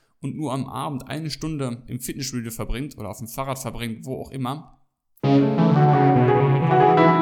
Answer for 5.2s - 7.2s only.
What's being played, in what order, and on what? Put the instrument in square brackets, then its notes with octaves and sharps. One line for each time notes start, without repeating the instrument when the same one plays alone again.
[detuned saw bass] C#3 [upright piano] G#3
[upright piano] A3
[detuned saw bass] E3 [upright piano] A3
[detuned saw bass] C#3
[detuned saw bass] D3 [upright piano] F#4
[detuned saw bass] D3
[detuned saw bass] C#3 [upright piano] F#4
[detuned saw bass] B2
[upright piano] G#4
[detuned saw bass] B2
C#3
E3
[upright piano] F#4
[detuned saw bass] E3 [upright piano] G#4
[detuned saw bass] E3 [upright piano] E4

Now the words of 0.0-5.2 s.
und nur am Abend eine Stunde im Fitnessstudio verbringt oder auf dem Fahrrad verbringt, wo auch immer,